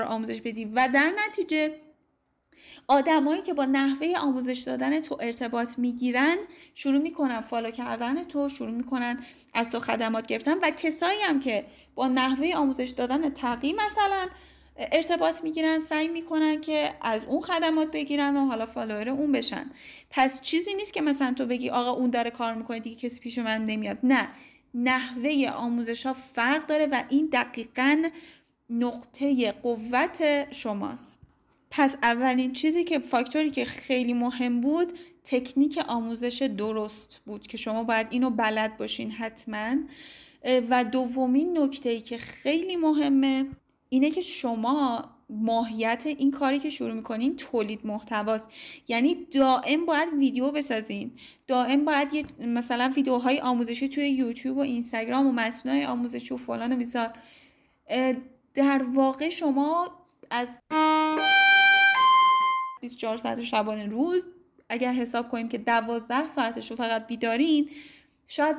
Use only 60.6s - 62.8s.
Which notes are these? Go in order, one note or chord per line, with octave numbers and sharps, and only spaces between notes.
D#4
G5
C6